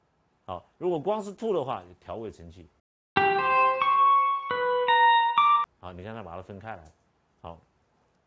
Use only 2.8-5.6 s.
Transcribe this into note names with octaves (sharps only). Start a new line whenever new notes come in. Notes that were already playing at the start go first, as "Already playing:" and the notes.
G4
C5
C#6
B4
A#5
D6